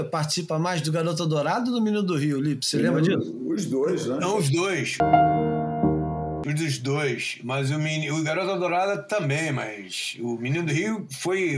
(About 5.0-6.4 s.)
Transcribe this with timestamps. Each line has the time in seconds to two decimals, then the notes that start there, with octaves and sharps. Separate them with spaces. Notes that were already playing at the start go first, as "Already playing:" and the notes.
Already playing: D#2 D#3 F5
5.13 F5
5.36 A#3
5.83 D#2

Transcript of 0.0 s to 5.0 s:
participa mais do Garota Dourado ou do Menino do Rio, Lipe? Você lembra disso? Os dois, né? Não, os dois,